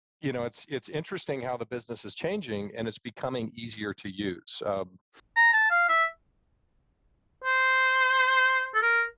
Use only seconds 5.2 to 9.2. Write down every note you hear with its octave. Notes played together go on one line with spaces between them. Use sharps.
A#5
A5
F5
E5
C5
A4
A#4